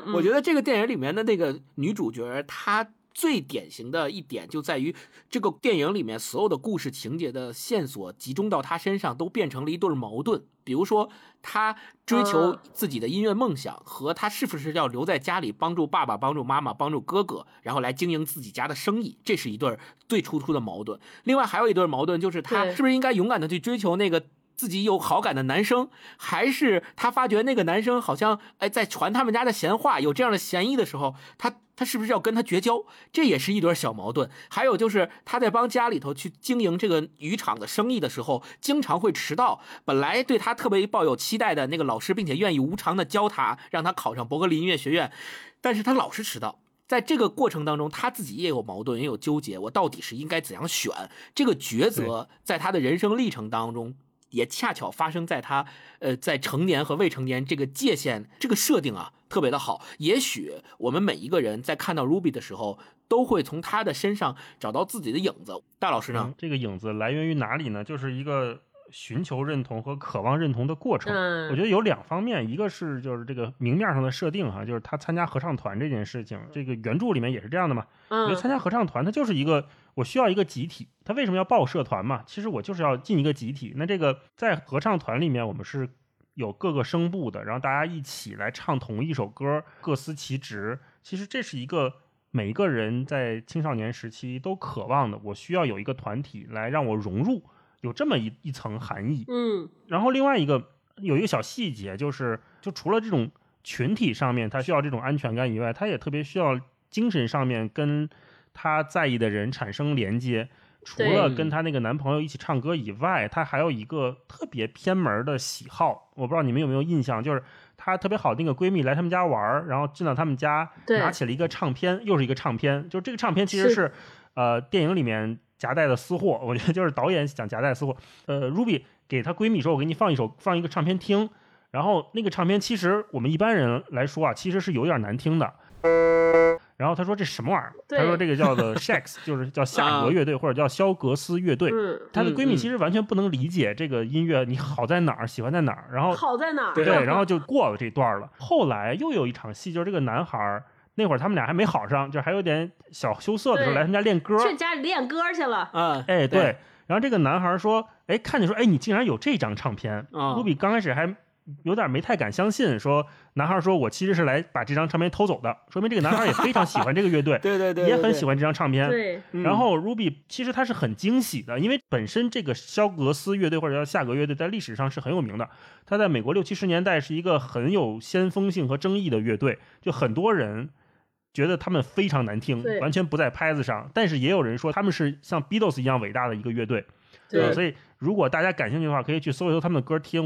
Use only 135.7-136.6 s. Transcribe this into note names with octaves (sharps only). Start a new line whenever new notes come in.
E3
E3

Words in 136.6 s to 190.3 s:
然后他说这什么玩意儿？他说这个叫做 Shakes， 就是叫夏格乐队或者叫肖格斯乐队。她的闺蜜其实完全不能理解这个音乐，你好在哪儿，喜欢在哪儿。然后好在哪儿？对，然后 就过了这段了。后来又有一场戏，就是这个男孩那会儿他们俩还没好上，就还有点小羞涩的时候来他们家练歌，去家里练歌去了。嗯，哎对。然后这个男孩说：“哎，看见说，哎，你竟然有这张唱片。”卢比刚开始还。有点没太敢相信，说男孩说：“我其实是来把这张唱片偷走的。”说明这个男孩也非常喜欢这个乐队， 对对对，也很喜欢这张唱片。对。然后 Ruby 其实他是很惊喜的，因为本身这个肖格斯乐队或者叫夏格乐队在历史上是很有名的。他在美国六七十年代是一个很有先锋性和争议的乐队，就很多人觉得他们非常难听，完全不在拍子上。但是也有人说他们是像 Beatles 一样伟大的一个乐队。对，所以如果大家感兴趣的话，可以去搜一搜他们的歌听。